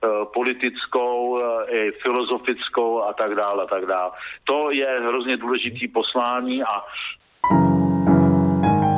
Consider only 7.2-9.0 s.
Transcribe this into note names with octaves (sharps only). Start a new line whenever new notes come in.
B5
F#2 C#3 E3 A#5
F#2 C#3 E3
G#2 D#3 G#5
G5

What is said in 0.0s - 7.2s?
politickou, i filozofickou a tak dále a tak dále. To je hrozně důležitý poslání a